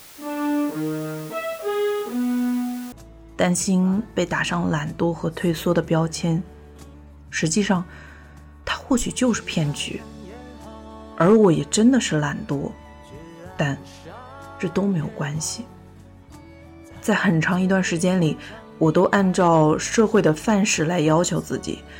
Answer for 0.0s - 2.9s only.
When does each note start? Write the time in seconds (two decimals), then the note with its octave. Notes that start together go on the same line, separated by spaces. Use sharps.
0.21 D4
0.72 D#3
1.33 E5
1.63 G#4
2.10 B3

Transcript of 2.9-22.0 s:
担心被打上懒惰和退缩的标签，实际上，它或许就是骗局。而我也真的是懒惰，但这都没有关系。在很长一段时间里，我都按照社会的范式来要求自己：